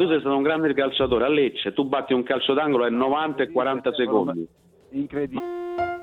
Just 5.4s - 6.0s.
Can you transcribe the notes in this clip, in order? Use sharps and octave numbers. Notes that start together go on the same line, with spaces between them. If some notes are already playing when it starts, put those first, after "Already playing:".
Already playing: F4
F5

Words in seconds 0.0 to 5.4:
tu sei stato un grande calciatore a Lecce, tu batti un calcio d'angolo a 90 e 40 secondi. Incredibile.